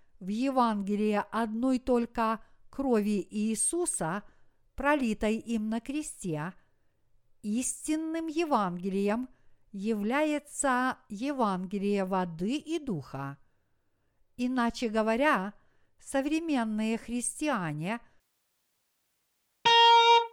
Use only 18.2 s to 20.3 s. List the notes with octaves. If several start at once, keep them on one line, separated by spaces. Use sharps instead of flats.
A#4